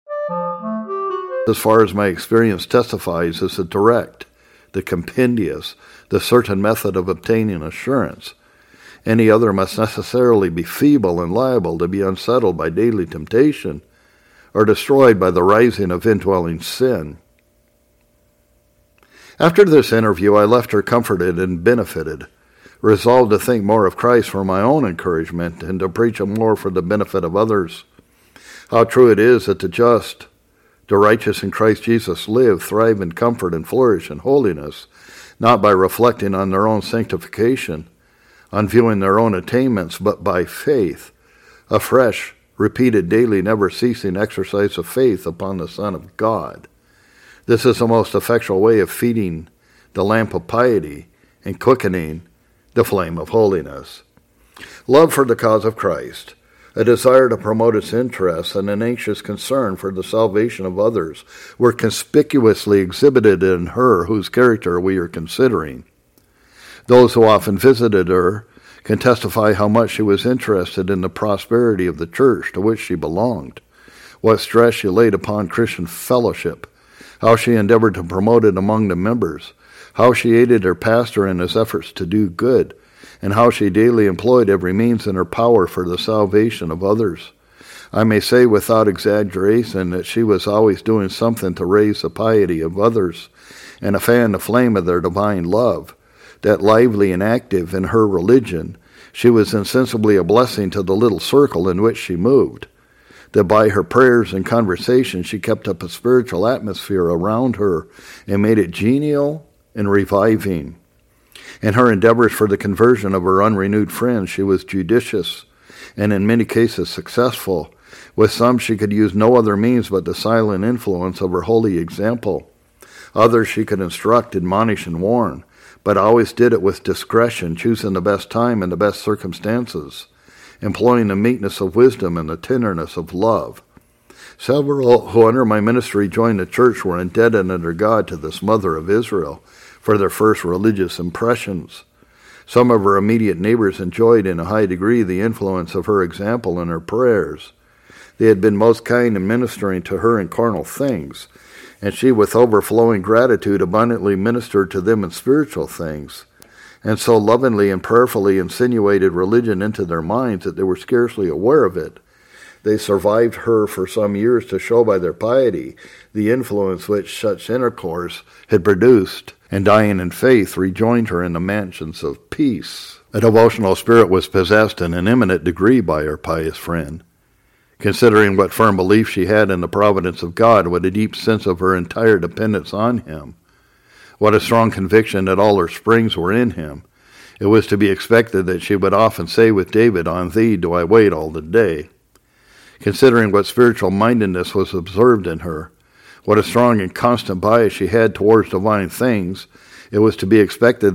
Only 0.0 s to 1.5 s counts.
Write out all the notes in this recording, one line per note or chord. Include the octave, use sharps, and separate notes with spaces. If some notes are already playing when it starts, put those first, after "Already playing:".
D5
F3
A3
G4
F#4
C5